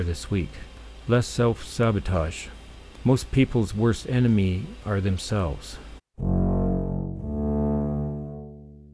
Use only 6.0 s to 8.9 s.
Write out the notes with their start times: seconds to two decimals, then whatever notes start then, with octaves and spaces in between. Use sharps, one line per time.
6.19 F#1
7.18 D2